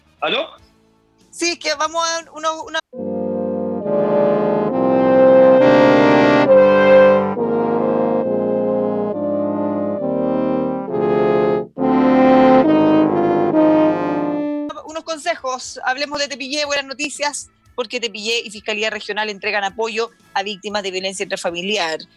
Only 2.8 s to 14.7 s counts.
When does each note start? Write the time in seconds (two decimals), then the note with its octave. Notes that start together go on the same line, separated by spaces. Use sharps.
2.93 G2 F3 A#3 C5
3.82 D#2 D3 F3 G#3 D5
4.70 C2 A#2 F3 C4 C5
5.58 D2 C3 D#3 A#3 D4
6.46 G2 D3 G3 C5
7.35 G#1 G#2 F3 A#3 A#4
7.79 C5
8.23 A#1 A#2 G#3 C4
9.11 G#2 F3 G#3 D4 D5
9.55 D5
9.99 D#2 D#3 G3 C4
10.87 D2 C3 F3 G#4
11.76 D2 D3 F3 C4
12.64 G#1 G2 D3 D#4
13.08 F4
13.52 G#1 G#2 F3 D#4
13.97 D4